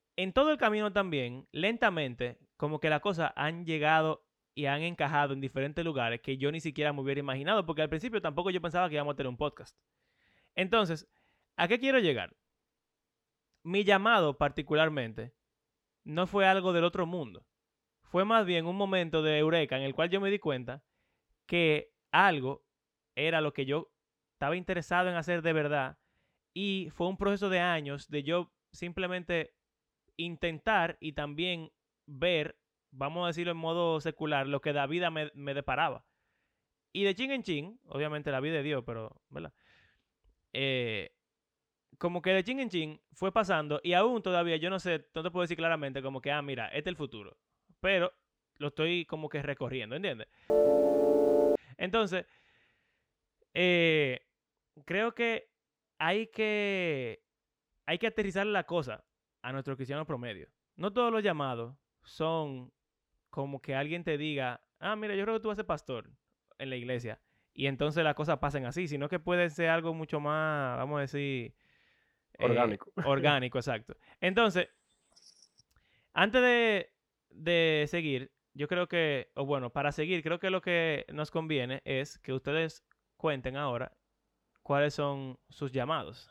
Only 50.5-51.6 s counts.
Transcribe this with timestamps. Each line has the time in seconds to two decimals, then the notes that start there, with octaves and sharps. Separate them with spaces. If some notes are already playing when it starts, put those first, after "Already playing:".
Already playing: F3 A3 D4
50.65 C#3
50.85 A3
51.06 D4
51.28 F3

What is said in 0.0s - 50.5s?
en todo el camino también, lentamente, como que las cosas han llegado y han encajado en diferentes lugares que yo ni siquiera me hubiera imaginado, porque al principio tampoco yo pensaba que íbamos a tener un podcast. Entonces, ¿a qué quiero llegar? Mi llamado particularmente no fue algo del otro mundo. Fue más bien un momento de eureka en el cual yo me di cuenta que algo era lo que yo estaba interesado en hacer de verdad y fue un proceso de años de yo simplemente intentar y también ver, vamos a decirlo en modo secular, lo que la vida me, me deparaba. Y de chin en chin, obviamente la vida de Dios, pero, ¿verdad? Eh, como que de chin en chin fue pasando y aún todavía yo no sé, no te puedo decir claramente como que, ah, mira, este es el futuro. Pero lo estoy como que recorriendo, ¿entiendes?